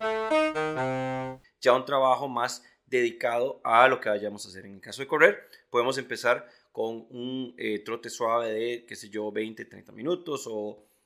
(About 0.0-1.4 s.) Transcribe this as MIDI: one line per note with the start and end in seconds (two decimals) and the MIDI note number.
0.01 0.25 57
0.30 0.47 63
0.54 0.71 51
0.76 1.29 48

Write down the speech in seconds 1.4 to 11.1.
Ya un trabajo más dedicado a lo que vayamos a hacer. En el caso de correr, podemos empezar con un eh, trote suave de, qué sé yo, 20, 30 minutos o